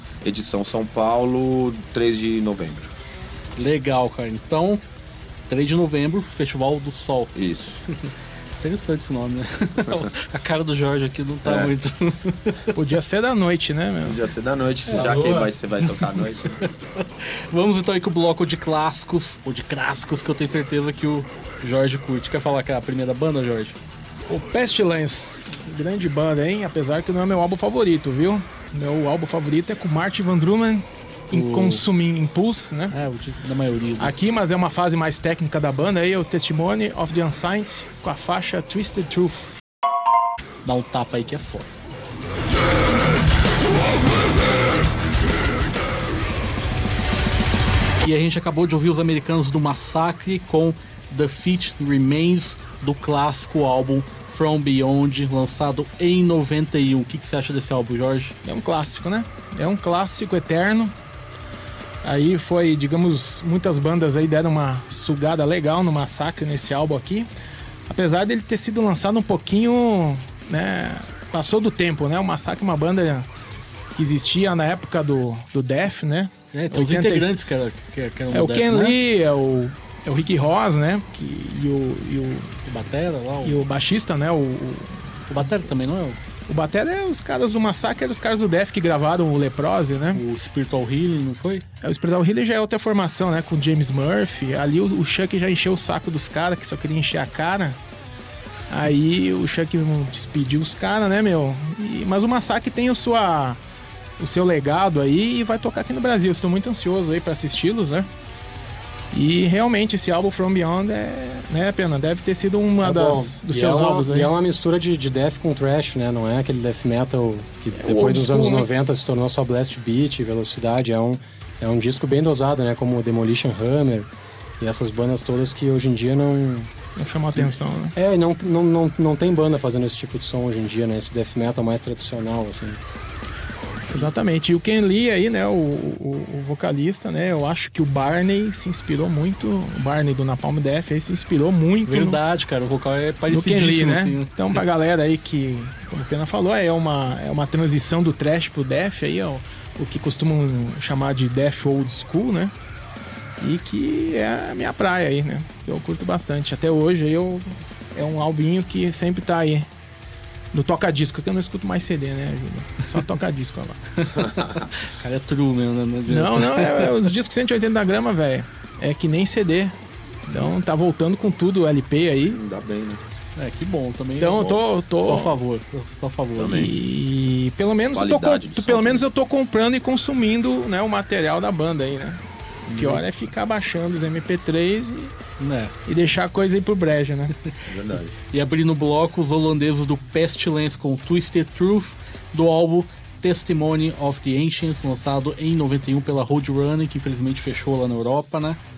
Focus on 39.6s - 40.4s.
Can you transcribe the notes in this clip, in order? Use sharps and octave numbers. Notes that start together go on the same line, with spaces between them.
F5 B5 C#6
A#5 C6
F5